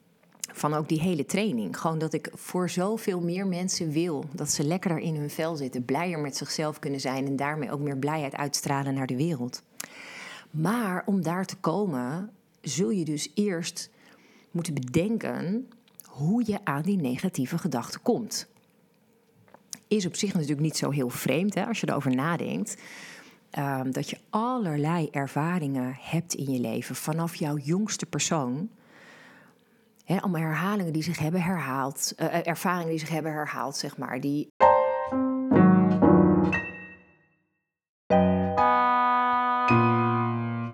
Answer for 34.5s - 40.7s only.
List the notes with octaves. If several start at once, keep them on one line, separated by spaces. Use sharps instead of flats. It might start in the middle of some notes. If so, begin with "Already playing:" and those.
C5 D5 G5 A5 A#5
C4
G#2 D#3 F#3
E2 G2 D#3 F3 F#3
A#6 E7
F#2 B4 D#5 G5
B3 G#5
A#2 D#7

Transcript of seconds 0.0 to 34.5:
van ook die hele training. Gewoon dat ik voor zoveel meer mensen wil dat ze lekkerder in hun vel zitten, blijer met zichzelf kunnen zijn en daarmee ook meer blijheid uitstralen naar de wereld. Maar om daar te komen zul je dus eerst moeten bedenken hoe je aan die negatieve gedachten komt. Is op zich natuurlijk niet zo heel vreemd hè, als je erover nadenkt. Ehm, dat je allerlei ervaringen hebt in je leven vanaf jouw jongste persoon. Allemaal herhalingen die zich hebben herhaald, uh, ervaringen die zich hebben herhaald, zeg maar, die